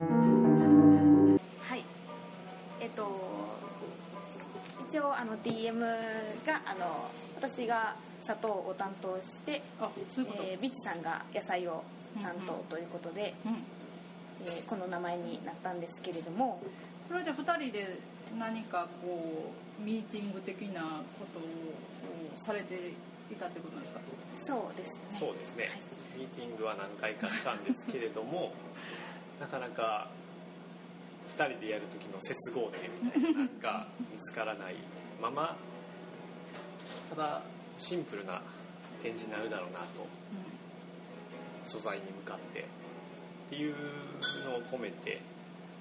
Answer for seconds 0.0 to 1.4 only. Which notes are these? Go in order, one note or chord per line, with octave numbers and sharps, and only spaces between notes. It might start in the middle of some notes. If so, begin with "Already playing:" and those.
Already playing: E3
A#3
G3
D#3
G2
D#3
G2
G3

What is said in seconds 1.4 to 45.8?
はい。えっと 一応あの DM があの私が砂糖を担当して、あそういうこと、えービッチさんが野菜を担当ということで、うんえーこの名前になったんですけれども。これはじゃあ2人で 何かこうミーティング的なことをされていたってことなんですか？そうですね。そうですね、はい。ミーティングは何回かしたんですけれどもなかなか 2人でやる時の接合点みたいななんか見つからない ままただシンプルな展示になるだろうなと素材に向かってっていうのを込めて